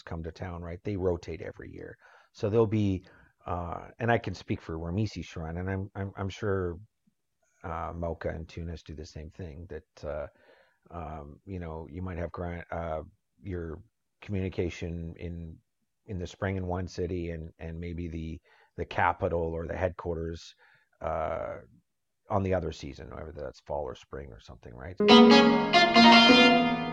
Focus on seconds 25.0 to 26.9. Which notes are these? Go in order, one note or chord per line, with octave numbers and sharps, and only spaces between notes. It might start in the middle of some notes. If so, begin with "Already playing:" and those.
Already playing: G#3
A#3 B3
C#4
F4
A#3 F4
D#4
F4
B3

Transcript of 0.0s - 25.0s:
come to town, right? They rotate every year. So there'll be uh, and I can speak for Rameses Shrine, and I'm I'm, I'm sure uh, Mocha and Tunis do the same thing. That uh, um, you know you might have grant uh, your communication in in the spring in one city, and and maybe the the capital or the headquarters uh, on the other season, whether that's fall or spring or something, right?